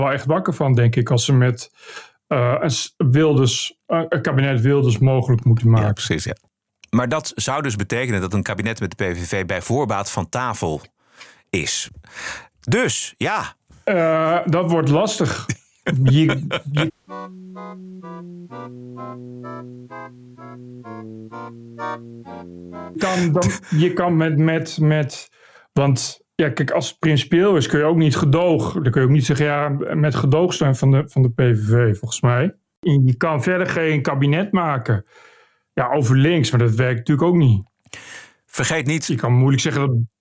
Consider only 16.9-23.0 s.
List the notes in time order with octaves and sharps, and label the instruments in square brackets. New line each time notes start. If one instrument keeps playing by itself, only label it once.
[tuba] F#3 [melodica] D4 F#4 B4
[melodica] F4 G#4 B4 D#5
[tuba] F3 [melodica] E4 G4 B4
[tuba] B2 [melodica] A#3 D4 G4 B4
[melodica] G#3 C4 F4
E4 A4 D5
[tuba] B2 [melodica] E4 G#4 C5
[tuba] B2 [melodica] E4 A4 C#5 F5
[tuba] A2 [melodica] F4 A#4 C#5 F5
[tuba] A#2 [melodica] B3 D4 F4 A#4
[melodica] D#4 F#4 A#4 D5
[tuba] F2 [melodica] G3 A#3 C#4
[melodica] G#3 C4 E4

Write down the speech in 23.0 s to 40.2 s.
kan, dan, je kan met, met, met. Want ja, kijk, als het principieel is, kun je ook niet gedoog. Dan kun je ook niet zeggen, ja, met gedoogsteun van de, van de PVV, volgens mij. Je kan verder geen kabinet maken. Ja, over links, maar dat werkt natuurlijk ook niet. vergeet niet. Je kan moeilijk zeggen dat